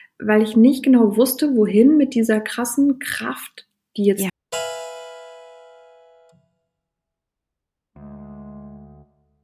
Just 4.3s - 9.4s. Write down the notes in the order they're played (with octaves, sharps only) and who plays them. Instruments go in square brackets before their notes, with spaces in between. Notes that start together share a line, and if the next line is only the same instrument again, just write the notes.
[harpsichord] B4 E5 F5 G#5 B5
[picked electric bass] D2 [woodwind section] G#3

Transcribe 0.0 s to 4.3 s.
weil ich nicht genau wusste, wohin mit dieser krassen Kraft, die jetzt ja.